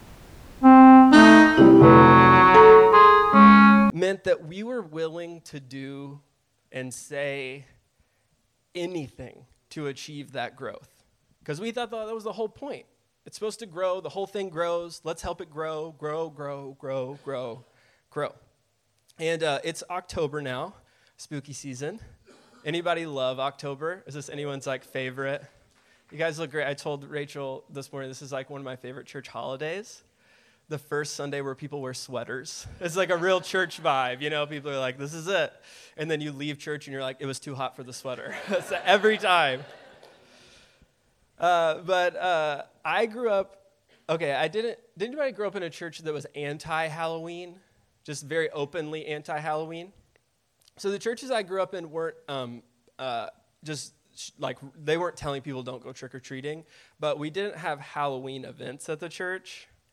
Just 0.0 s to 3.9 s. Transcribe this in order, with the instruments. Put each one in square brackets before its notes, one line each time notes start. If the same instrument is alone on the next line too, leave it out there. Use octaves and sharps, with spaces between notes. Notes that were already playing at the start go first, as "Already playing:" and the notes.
[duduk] C4
[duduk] A3 [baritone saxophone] D#4
[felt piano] C3 G3 [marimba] E4
[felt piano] F1 A3 B4 [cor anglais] F#3
[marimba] A4 [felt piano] A#5
[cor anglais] G#4 [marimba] C6
[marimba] G#3 [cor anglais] C#4